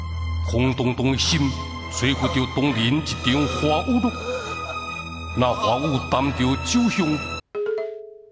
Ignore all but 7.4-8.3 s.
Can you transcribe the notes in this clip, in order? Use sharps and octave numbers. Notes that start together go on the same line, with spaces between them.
G#4
A4
E5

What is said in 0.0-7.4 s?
空洞洞的心，吹拂着东林一场花雨露。那花雨担着酒香，